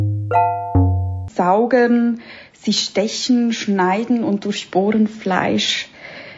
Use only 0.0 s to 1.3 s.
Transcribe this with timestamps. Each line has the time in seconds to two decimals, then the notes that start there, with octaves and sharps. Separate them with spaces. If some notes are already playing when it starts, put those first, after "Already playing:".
Already playing: G#2
0.31 B4 F5 A5
0.75 F#2